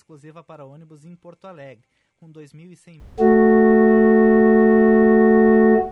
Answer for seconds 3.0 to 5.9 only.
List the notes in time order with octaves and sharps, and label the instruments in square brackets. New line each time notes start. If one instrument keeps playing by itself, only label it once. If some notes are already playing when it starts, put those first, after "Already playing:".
[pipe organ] A3 F#4